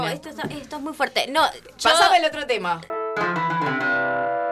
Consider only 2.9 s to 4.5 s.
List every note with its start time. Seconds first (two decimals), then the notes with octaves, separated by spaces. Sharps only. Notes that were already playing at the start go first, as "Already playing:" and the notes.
Already playing: E4 A4 E5
3.16 G#3
3.21 F3
3.36 E3
3.50 E3
3.61 D3
3.66 C3
3.80 C3 E4 B4 D5 F5